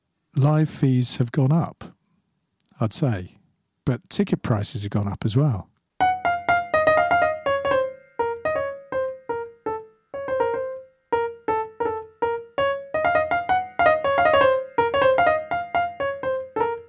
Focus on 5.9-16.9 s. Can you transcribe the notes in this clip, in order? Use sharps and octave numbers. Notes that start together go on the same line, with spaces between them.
F#5
F5
F5
D#5
D#5
F5
F5
D#5
C#5
C#5
C5
A#4
D#5
C#5
C5
A#4
A4
C#5
C5
A#4
C5
A#4
A4
A#4
A4
A#4
C#5
D#5
F5
D#5
F5
F#5
F5
D#5
C#5
F5
D#5
C#5
C5
A#4
C#5
C5
F5
D#5
F5
F5
C#5
C5
A4
A#4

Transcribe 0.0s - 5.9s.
live fees have gone up, I'd say, but ticket prices have gone up as well.